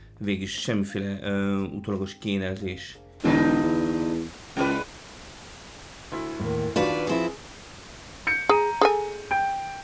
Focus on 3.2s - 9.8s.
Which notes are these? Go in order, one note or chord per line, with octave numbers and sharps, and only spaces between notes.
E1 G2 D3 D#4
E2
C#2 G#3 E4 B4
D2 E4
D#2 A2
D#2 D#3 D4 F4 F#4 B4 D5
F3 C4 E4 G#4
G6 C#7
G#4 A#5 D#7
G#4 A4 G#5
G5 G6 D7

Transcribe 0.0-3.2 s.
végig semmiféle ö, utólagos kénezés